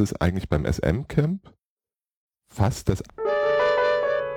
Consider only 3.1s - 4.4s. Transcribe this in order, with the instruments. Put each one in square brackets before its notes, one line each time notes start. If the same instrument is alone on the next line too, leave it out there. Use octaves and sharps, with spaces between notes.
[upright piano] A4
[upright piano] G#4 [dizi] D5
[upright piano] A4
B4
B4
C#5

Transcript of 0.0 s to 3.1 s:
ist eigentlich beim SM-Camp fast das